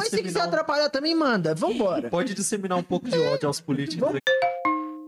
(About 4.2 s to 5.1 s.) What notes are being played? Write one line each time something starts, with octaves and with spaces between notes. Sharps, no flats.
C5
F5
D#4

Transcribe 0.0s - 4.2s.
Mas se quiser um- atrapalhar também, manda. Vambora. Pode disseminar um pouco de ódio aos políticos aqui.